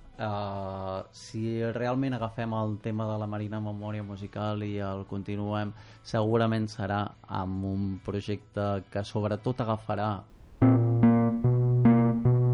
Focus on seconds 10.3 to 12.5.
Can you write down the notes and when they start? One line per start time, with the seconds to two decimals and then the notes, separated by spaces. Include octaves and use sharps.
10.62 A#2 C4
11.03 A#3
11.44 B2
11.85 A#3
12.25 B2